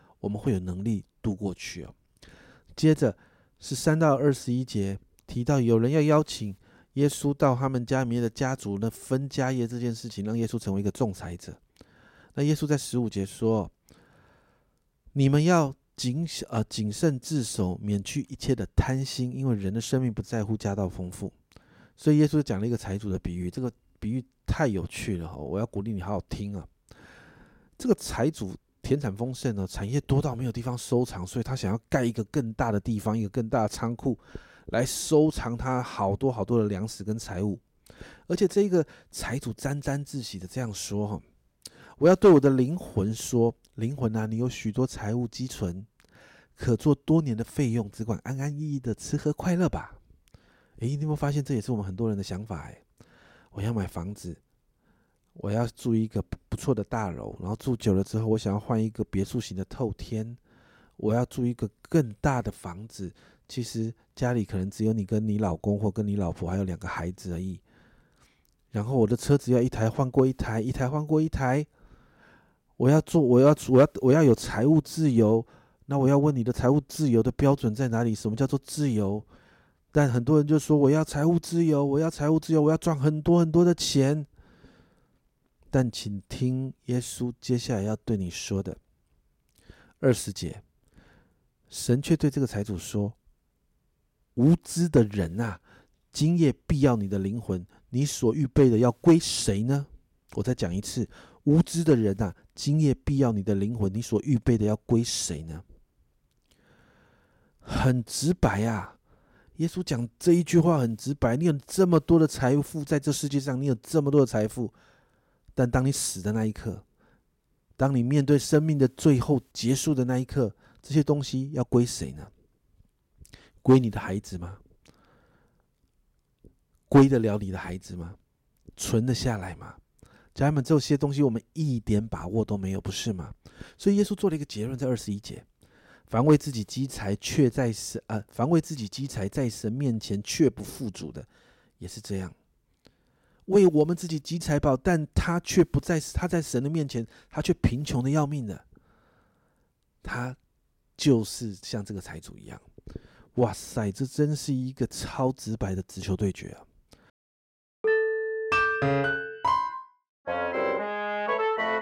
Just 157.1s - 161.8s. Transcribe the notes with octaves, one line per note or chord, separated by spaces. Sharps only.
A4 A6
D6 G6 E7
C#3
F#6
B5 C6
F2 C#4
C#2 F#2 G3 C4 E4 C6
G#3
A3 B4 C#5
A4
F2 A3 F#4 B5